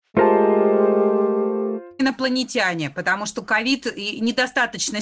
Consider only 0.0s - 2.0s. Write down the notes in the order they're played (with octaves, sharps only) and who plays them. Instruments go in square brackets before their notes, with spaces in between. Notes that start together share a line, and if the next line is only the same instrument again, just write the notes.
[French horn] G#3 [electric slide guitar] A3 A#4 A5 [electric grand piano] F4 C5 [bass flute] G4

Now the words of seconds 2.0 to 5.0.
инопланетяне, потому что ковид недостаточно